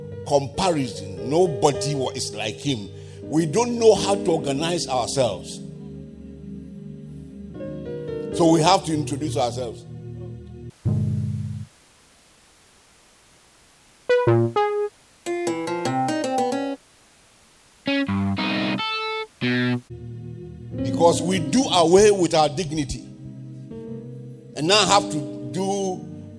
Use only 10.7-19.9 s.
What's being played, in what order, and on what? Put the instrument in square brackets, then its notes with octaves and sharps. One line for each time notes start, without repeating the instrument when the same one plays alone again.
[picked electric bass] G2 A#2 D3 G#3
[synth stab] B4
A#2
G#4
[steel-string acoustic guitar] F4
E3
F3
C3
D#4
C4
B3
C#4
[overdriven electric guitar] C#4
G2
C2 D#4
A4
B2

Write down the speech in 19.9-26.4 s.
Because we do away with our dignity. And now have to do,